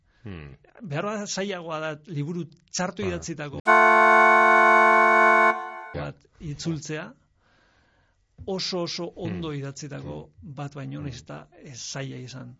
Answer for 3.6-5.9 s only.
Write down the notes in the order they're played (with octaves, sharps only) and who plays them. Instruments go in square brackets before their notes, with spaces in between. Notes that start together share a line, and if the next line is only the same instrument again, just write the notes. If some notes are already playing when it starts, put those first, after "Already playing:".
[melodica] A3 F4 F#5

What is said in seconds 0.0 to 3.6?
mm. Behar bat zailagoa da liburu txartu Ah, idatzitako